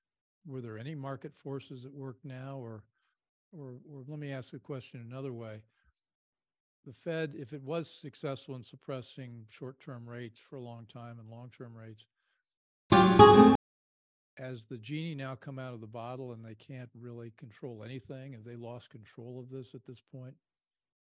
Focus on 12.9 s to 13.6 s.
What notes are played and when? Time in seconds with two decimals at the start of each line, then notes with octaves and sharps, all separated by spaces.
12.92 F#3 F4 G4
13.19 F#4 G#4
13.34 A3 C4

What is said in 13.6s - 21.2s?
as the genie now come out of the bottle and they can't really control anything? Have they lost control of this at this point?